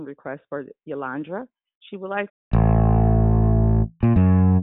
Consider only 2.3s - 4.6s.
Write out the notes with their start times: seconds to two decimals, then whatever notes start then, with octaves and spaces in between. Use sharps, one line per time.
2.53 A1
4.03 A#2
4.16 F#2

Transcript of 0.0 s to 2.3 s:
request for Yolandra. She would like